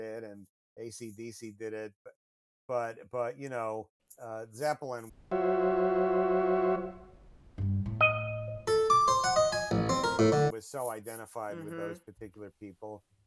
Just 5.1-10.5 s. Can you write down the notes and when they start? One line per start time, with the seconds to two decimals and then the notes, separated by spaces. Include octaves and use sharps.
5.32 F#3 F4 F#4 C5 C#5 E5
7.58 G2 G3
7.86 A2
8.01 D#5
8.68 A4
8.90 D6
9.08 C5
9.24 F#5
9.36 D#5
9.52 G#5
9.71 A1
9.89 C4
10.04 A#4
10.19 A2
10.32 D3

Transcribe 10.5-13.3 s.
was so identified with Mhm. those particular people.